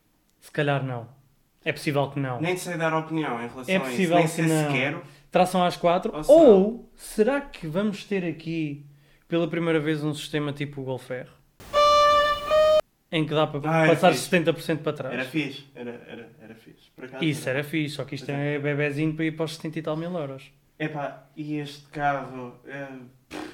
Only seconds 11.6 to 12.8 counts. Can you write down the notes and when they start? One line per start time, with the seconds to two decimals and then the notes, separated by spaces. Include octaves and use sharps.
11.74 D5
12.48 D#5